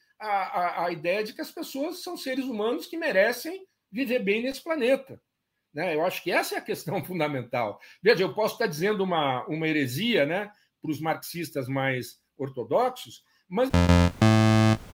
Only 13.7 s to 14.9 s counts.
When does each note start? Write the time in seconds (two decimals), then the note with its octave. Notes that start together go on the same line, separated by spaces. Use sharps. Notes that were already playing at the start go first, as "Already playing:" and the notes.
13.73 F2
13.89 F2
14.22 A2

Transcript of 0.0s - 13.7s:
a, a, a ideia de que as pessoas são seres humanos que merecem viver bem nesse planeta. Né? Eu acho que essa é a questão fundamental. Veja, eu posso estar dizendo uma, uma heresia né, para os marxistas mais ortodoxos, mas